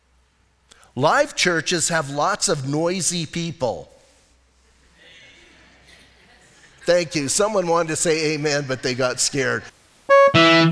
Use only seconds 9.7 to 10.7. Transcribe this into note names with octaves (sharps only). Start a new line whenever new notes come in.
C#5
E3 E5